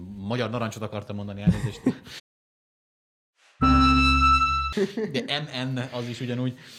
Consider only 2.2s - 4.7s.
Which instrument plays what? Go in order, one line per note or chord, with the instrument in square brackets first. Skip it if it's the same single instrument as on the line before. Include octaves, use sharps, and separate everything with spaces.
[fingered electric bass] C#2 C4 [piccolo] E6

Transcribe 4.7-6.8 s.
de MN az is ugyanúgy.